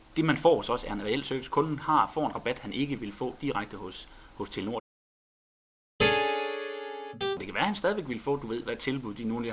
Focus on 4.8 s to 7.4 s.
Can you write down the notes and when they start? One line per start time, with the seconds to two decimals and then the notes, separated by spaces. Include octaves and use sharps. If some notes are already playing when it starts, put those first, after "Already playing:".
6.00 C#4 D4 G#4 A4 C#5 G#5
7.21 G4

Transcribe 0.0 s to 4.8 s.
det man får hos os er en reel service, kunden har, får en rabat, han ikke vil få direkte hos hos Telenor.